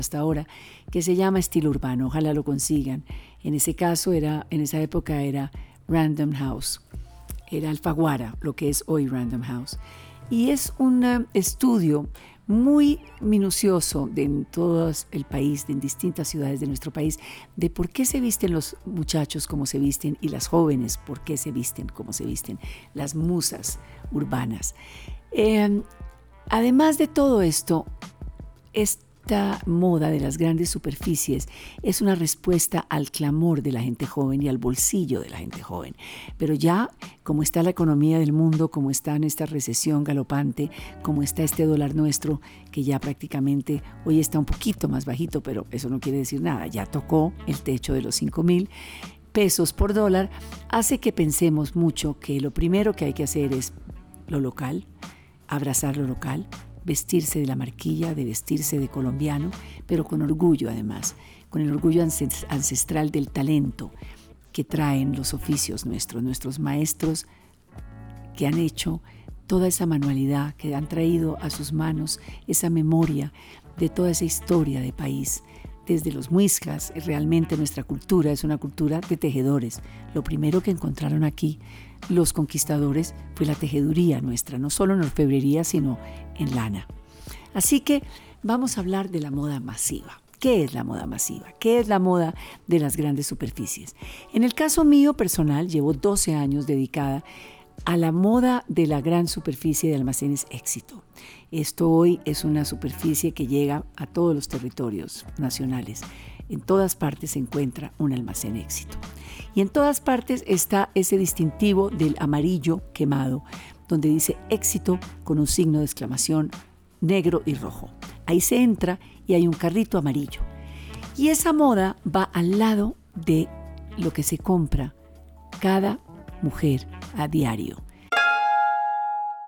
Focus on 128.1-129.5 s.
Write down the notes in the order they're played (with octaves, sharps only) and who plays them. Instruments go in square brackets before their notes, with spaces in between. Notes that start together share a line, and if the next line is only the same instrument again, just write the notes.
[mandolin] F5 G#5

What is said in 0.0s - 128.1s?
hasta ahora, que se llama Estilo Urbano, ojalá lo consigan. En ese caso era, en esa época era Random House, era Alfaguara, lo que es hoy Random House. Y es un eh, estudio muy minucioso de en todo el país, de en distintas ciudades de nuestro país, de por qué se visten los muchachos como se visten y las jóvenes por qué se visten como se visten, las musas urbanas. Eh, además de todo esto, es esta moda de las grandes superficies es una respuesta al clamor de la gente joven y al bolsillo de la gente joven. Pero ya, como está la economía del mundo, como está en esta recesión galopante, como está este dólar nuestro, que ya prácticamente hoy está un poquito más bajito, pero eso no quiere decir nada, ya tocó el techo de los 5 mil pesos por dólar, hace que pensemos mucho que lo primero que hay que hacer es lo local, abrazar lo local, vestirse de la marquilla, de vestirse de colombiano, pero con orgullo además, con el orgullo ancestral del talento que traen los oficios nuestros, nuestros maestros que han hecho toda esa manualidad, que han traído a sus manos esa memoria de toda esa historia de país, desde los muiscas. Realmente nuestra cultura es una cultura de tejedores. Lo primero que encontraron aquí los conquistadores fue la tejeduría nuestra, no solo en orfebrería, sino en lana. Así que vamos a hablar de la moda masiva. ¿Qué es la moda masiva? ¿Qué es la moda de las grandes superficies? En el caso mío personal, llevo 12 años dedicada a la moda de la gran superficie de almacenes éxito. Esto hoy es una superficie que llega a todos los territorios nacionales. En todas partes se encuentra un almacén éxito. Y en todas partes está ese distintivo del amarillo quemado, donde dice éxito con un signo de exclamación negro y rojo. Ahí se entra y hay un carrito amarillo. Y esa moda va al lado de lo que se compra cada mujer a diario.